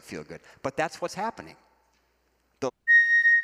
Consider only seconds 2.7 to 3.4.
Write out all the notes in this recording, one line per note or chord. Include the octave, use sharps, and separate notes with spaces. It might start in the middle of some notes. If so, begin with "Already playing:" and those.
A#6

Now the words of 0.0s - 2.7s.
feel good. But that's what's happening. The